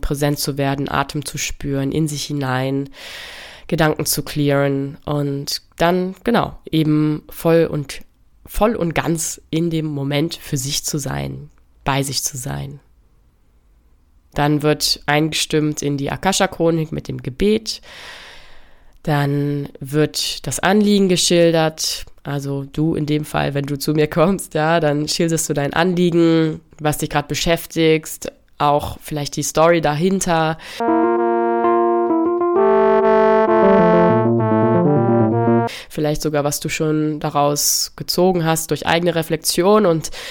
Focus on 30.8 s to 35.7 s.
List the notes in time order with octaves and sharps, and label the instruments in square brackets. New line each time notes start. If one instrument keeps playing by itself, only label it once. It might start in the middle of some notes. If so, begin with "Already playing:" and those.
Already playing: [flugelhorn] A#3
[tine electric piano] E4
F4
[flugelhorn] A#3
[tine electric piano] F4
E4
F4
F4
[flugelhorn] A3 [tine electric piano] G4
[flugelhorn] A3
[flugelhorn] A3 [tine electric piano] F4
[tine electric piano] G3
F3
F3
A#2
A#2
[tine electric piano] A2 [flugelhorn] A3
[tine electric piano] A2
A#2
F3
[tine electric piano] D3 [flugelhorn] G3
[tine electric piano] A#2
A#2
A2
[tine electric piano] A#2 [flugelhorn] A#3
[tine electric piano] A#2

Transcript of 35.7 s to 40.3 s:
vielleicht sogar was du schon daraus gezogen hast durch eigene Reflexion und